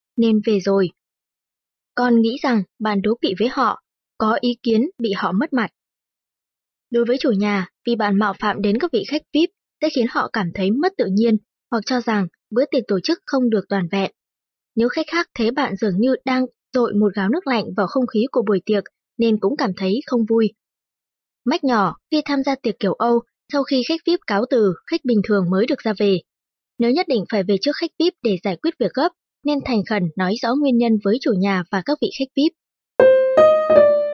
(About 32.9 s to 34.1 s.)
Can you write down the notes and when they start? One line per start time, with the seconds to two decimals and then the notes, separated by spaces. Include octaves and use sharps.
33.00 C5
33.37 D#5
33.70 D#5
33.76 D5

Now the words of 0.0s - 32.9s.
nên về rồi. Còn nghĩ rằng bạn đố kỵ với họ, có ý kiến bị họ mất mặt. Đối với chủ nhà, vì bạn mạo phạm đến các vị khách VIP sẽ khiến họ cảm thấy mất tự nhiên hoặc cho rằng bữa tiệc tổ chức không được toàn vẹn. Nếu khách khác thấy bạn dường như đang dội một gáo nước lạnh vào không khí của buổi tiệc nên cũng cảm thấy không vui. Mách nhỏ, khi tham gia tiệc kiểu Âu, sau khi khách VIP cáo từ, khách bình thường mới được ra về. Nếu nhất định phải về trước khách VIP để giải quyết việc gấp, nên thành khẩn nói rõ nguyên nhân với chủ nhà và các vị khách VIP.